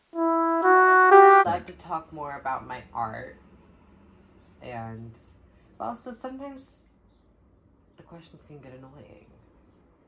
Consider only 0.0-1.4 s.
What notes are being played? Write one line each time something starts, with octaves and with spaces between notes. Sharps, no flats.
E4
F#4
G4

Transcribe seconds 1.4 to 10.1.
love to talk more about my art. And also sometimes the questions can get annoying.